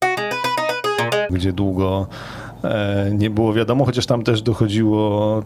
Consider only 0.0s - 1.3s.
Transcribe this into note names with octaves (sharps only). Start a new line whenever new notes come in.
F#4
G#3
B4
B4
D#4
B4
G#4
A#2
G#3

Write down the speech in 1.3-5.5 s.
gdzie długo nie było wiadomo, chociaż tam też dochodziło